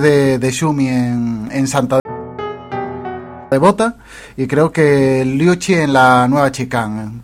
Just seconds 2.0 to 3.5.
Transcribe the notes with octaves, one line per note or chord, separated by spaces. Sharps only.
F1 E2 B2 A4
G#4
F1 E2 B2 G4
F#4